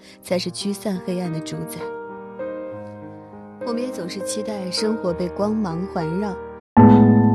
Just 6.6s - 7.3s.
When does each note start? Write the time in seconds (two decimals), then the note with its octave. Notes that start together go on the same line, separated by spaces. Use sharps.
6.77 A2 G#3 B3 A5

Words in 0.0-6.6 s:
才是驱散黑暗的主宰。我们也总是期待生活被光芒环绕。